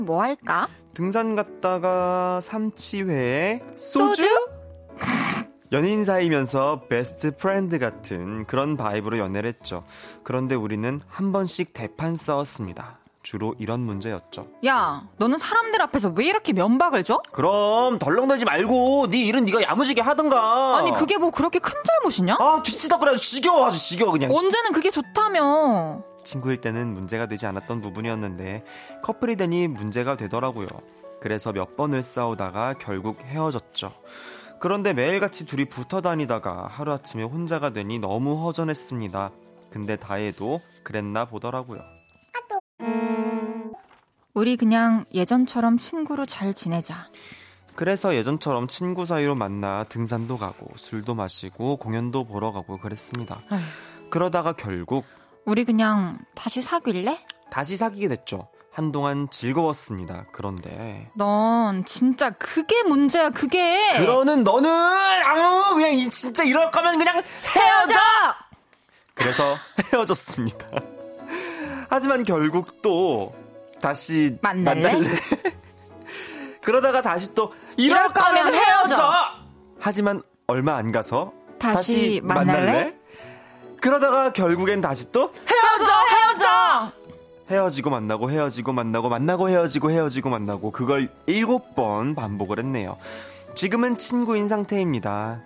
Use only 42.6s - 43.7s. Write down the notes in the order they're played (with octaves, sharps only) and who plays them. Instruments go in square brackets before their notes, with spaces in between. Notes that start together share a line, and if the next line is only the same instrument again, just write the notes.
[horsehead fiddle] A3 A#3